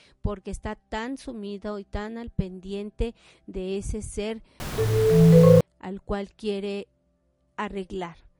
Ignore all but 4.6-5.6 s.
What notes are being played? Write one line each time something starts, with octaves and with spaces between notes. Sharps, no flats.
A2 A4
E3
B4
A2 C5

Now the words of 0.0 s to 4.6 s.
porque está tan sumido y tan al pendiente de ese ser